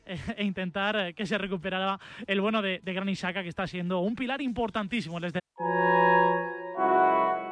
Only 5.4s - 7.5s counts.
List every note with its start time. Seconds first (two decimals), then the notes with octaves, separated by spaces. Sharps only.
5.59 F3 F#4 B4 C#5 G#5 A#5
6.77 C#2 F#2 E4 F#4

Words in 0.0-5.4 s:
eh, e intentar eh, que se recuperara el bueno de, de Granit Xhaka, que está siendo un pilar importantísimo desde